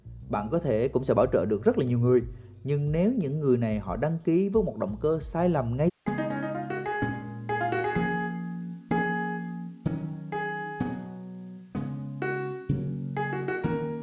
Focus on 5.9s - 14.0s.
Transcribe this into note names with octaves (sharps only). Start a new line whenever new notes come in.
C#3 G#3 B3 G#4
D#4
C#4
D#4
F4
F#4
G#4
A#2 G#3 C#4
G#4
F4
F#4
G#4
F3 A#3 C#4 G#4
F3 A#3 C#4 G#4
D#3 F#3 C#4
G#4
B2 F#3 B3
C#3 G#3 B3
F#4
C#3 F#3 A#3 C#4
G#4
F#4
F#4
D#3 A#3 C#4 A#4